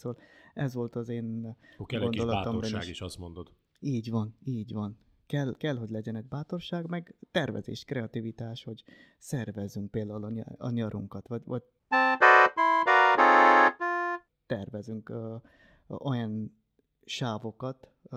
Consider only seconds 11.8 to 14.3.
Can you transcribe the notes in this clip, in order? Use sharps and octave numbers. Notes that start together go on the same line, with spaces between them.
C4 A5
F#4 A4 B4 C5 D5 D#5
E4 C6
F#4 A#4 B4 D5 F5 A#5
C4 D#4 F4 G#4 A4 C#5
F4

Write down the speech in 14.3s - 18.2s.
tervezünk uh, olyan sávokat